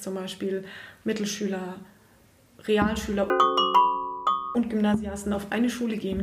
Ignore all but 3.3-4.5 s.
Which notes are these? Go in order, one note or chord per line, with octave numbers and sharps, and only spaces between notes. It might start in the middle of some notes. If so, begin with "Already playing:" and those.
Already playing: C#4 F#4 A4 C5
C#6 D#6
C6 D6
B5 C#6
C#6 D#6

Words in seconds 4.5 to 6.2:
und Gymnasiasten auf eine Schule gehen